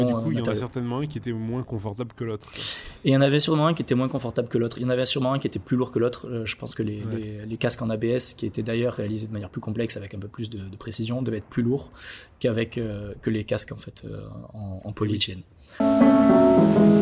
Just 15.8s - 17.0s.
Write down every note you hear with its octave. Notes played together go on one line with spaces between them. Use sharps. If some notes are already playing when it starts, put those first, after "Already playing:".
Already playing: A3 C#4
A3 C#4
F#3 A3
E3 G#3
E3 G#3